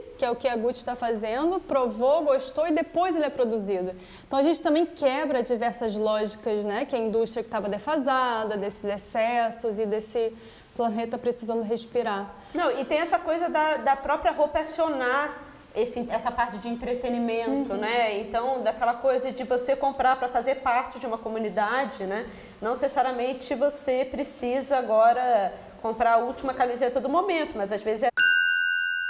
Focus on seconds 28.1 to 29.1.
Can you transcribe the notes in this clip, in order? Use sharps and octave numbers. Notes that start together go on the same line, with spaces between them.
F#6 G6 F7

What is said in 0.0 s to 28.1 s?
que é o que a Gucci está fazendo, provou, gostou e depois ele é produzido. Então a gente também quebra diversas lógicas, né, que a indústria estava defasada, desses excessos e desse planeta precisando respirar. Não, e tem essa coisa da, da própria roupa acionar esse, essa parte de entretenimento, uhum. né? Então, daquela coisa de você comprar para fazer parte de uma comunidade, né? Não necessariamente você precisa agora comprar a última camiseta do momento, mas às vezes é